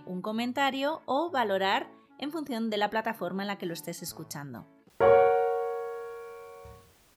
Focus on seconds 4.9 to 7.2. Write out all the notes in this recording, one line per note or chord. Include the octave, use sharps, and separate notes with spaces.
A#4 C#5 F#5 C#6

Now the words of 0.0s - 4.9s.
un comentario o valorar en función de la plataforma en la que lo estés escuchando.